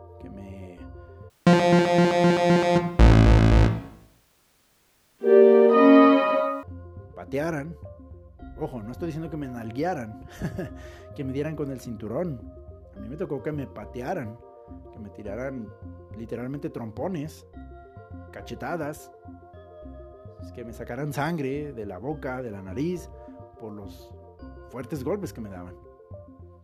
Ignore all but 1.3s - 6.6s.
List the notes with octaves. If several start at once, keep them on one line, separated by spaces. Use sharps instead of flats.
F3
A1
A#3 F#4 G4 A#4 D5
C#4 D#5 B5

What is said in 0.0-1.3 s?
que me